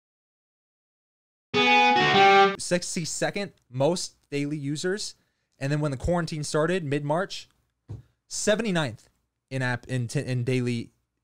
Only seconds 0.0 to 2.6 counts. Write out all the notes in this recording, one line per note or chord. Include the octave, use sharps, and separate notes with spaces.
B3 G#4
G#5
D3 F#4
G3 G5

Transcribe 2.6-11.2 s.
62nd most daily users and then when the quarantine started mid-March, 79th in app in t- in daily